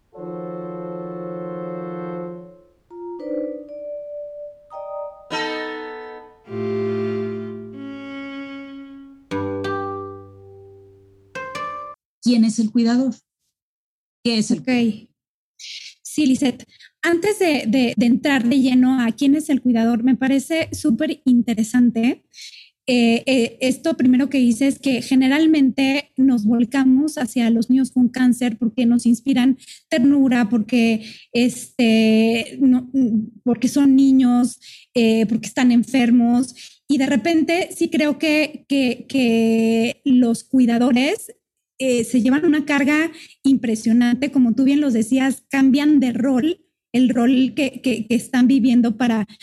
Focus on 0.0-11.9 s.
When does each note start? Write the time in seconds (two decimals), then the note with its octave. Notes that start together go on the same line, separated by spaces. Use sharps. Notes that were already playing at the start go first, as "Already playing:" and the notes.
0.15 D#3 F3 F#4 A4 C5 C#5
2.90 F4 A#5
3.19 D4 D#4 B4 C5 D5
3.69 D5
4.70 D5 D#5 G5 A#5 D#6
5.30 B3 D#4 A4
6.48 A2 F4 G4
7.76 C#4
9.31 G2
9.64 G4
11.35 C5
11.55 D5